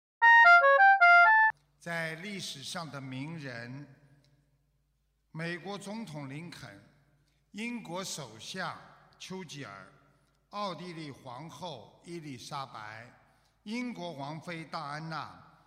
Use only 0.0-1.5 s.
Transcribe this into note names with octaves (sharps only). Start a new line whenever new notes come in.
A#5
F5
C#5
G5
F5
A5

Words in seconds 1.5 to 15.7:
在历史上的名人，美国总统林肯、英国首相丘吉尔、奥地利皇后伊丽莎白、英国王妃戴安娜、